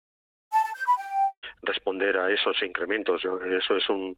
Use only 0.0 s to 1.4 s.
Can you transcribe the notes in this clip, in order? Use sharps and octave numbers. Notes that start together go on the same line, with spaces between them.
A5
A5
G6
B5
G5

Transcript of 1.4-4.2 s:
responder a esos incrementos. Eso es